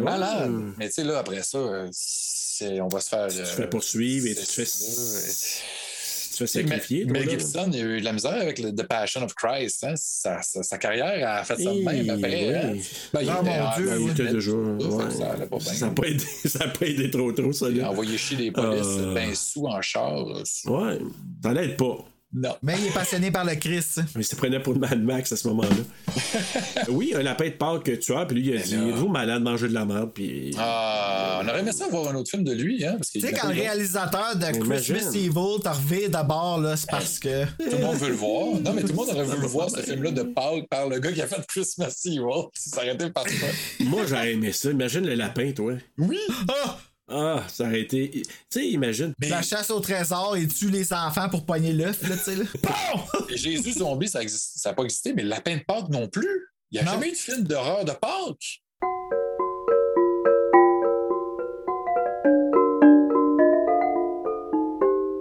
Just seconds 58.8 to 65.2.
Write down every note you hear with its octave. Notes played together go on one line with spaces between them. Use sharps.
F#4 F#5
A#4 C#5
F#4
A#4 C#5
F4
A#4 C#5
F4 G5
A#4 C#5
F#4
B4
F#4 F#5
F5
B4
D5
D4 C#5
F#4 A#4
D4 D5
F#4 A#4
F4 D#5
E5
A4 C5 F5
F#5
F4
A4 C5
D#4
G4 C5